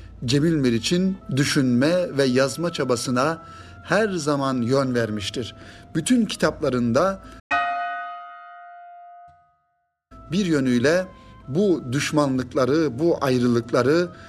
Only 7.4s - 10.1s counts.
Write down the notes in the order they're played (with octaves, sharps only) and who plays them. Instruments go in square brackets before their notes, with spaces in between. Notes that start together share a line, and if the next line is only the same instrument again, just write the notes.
[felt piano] F5 D#6 F#6 A#6 D#7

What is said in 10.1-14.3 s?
bir yönüyle bu düşmanlıkları, bu ayrılıkları